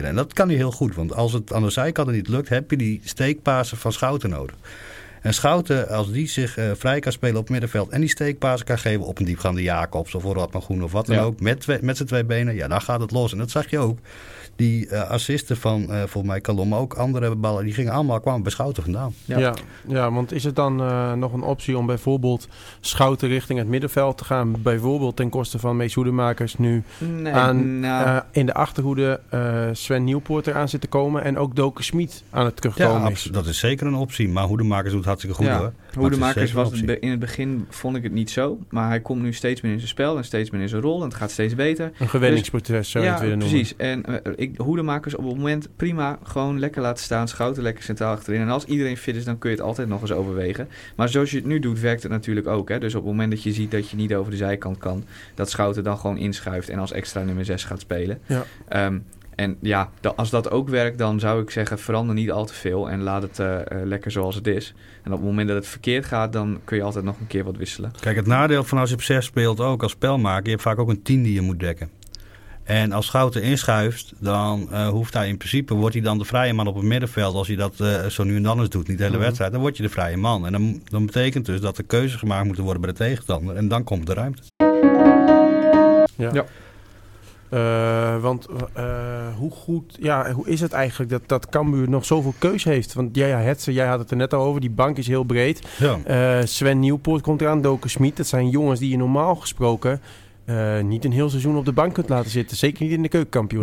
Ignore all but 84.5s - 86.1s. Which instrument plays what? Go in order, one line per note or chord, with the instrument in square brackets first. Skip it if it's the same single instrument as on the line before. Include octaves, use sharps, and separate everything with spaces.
[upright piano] D#4 [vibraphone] B4
[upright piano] C#4
[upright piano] D#4 [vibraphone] F#5
[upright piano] C#4
[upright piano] D#4 [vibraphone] D#5
[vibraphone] D#5
[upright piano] D#4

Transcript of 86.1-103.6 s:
Ja. Ja. Eh, want eh, hoe goed, ja, hoe is het eigenlijk dat, dat Cambuur nog zoveel keus heeft? Want ja, ja, Hetze, jij had het er net al over, die bank is heel breed. Ja. Eh, Sven Nieuwpoort komt eraan, Doken Smit. Dat zijn jongens die je normaal gesproken eh, niet een heel seizoen op de bank kunt laten zitten. Zeker niet in de keukenkampioen.